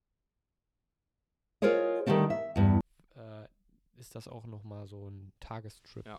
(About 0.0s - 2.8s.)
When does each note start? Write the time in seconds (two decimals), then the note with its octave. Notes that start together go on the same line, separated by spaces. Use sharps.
1.62 F4 G#4 A#4 C5 C#5 D#5
2.06 D3 D#3 F3 G3 A3 C4
2.30 E5
2.56 E2 G2